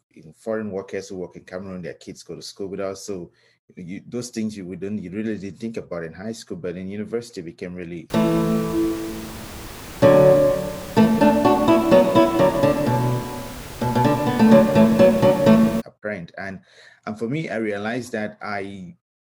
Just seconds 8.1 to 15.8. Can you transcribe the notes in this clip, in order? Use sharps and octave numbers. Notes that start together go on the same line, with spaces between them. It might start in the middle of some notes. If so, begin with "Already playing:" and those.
E3 A3
D3 F#3
E3 A3
A3 D4
D4 F#4
B3 E4
F#3 B3
B3 E4
D3 F#3
D3
B2
B2
B2
D3
B3
A3
D3 F#3
E3 A3
F#3 B3
D3 F#3
E3 A3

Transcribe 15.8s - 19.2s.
apparent. And and for me, I realized that I